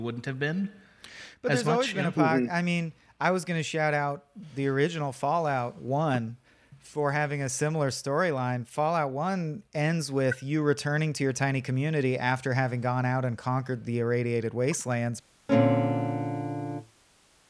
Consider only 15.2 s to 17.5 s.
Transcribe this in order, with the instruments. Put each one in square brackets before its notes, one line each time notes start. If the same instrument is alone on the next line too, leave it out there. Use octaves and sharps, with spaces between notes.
[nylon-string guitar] A#2 D3 C4 C#4